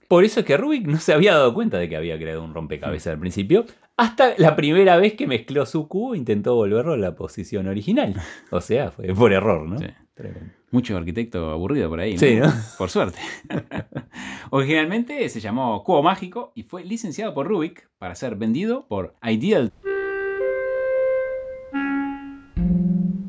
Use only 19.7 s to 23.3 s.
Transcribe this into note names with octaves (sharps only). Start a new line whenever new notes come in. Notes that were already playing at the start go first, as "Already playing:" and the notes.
G4
C5
C#4
F3 G3